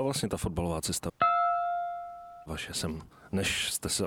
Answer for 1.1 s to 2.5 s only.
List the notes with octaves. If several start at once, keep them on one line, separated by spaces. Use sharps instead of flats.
F5 E6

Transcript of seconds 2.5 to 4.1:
vaše sem, než jste se